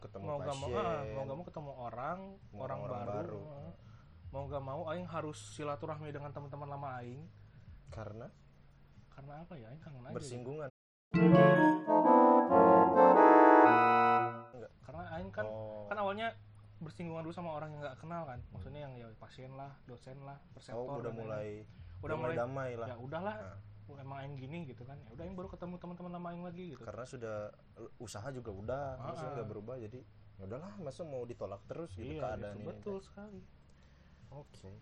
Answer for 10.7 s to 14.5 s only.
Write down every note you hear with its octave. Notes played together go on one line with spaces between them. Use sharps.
D#3 F3 A3 E4
D3 A3 F4 F#4 C#5
D#4 G#6
F3 A3 D#4
B3 C4 D4 E4
F#2 A2 F3 F#3 C#4 F4
F#3 A#3 C4 D4 A4 C5
D#4 E4 F#4 G#4 A4 B4
A#2 F#5 B5 D#6 E6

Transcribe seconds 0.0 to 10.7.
ketemu mau nggak mau pasien ah, mau nggak mau ketemu orang Mau orang, orang baru, baru. ah. mau nggak mau aing harus silaturahmi dengan teman-teman lama aing karena karena apa ya aing kangen aja bersinggungan